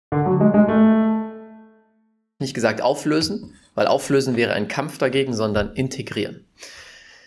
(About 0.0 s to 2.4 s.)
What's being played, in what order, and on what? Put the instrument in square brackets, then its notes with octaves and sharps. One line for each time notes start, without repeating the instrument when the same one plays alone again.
[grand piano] D3
F#3
G#3
G#3
A3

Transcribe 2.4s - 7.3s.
nicht gesagt auflösen, weil auflösen wäre ein Kampf dagegen, sondern integrieren.